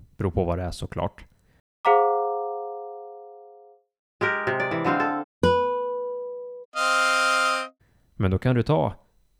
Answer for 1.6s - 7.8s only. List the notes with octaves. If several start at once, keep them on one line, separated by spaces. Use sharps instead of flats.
G#4 C5 F5 F#5 A#5 D6
G#3 G4 A#4
C3
D5
E3
D3 G#3 C4 F5
A4
B4
C4 D#5 F5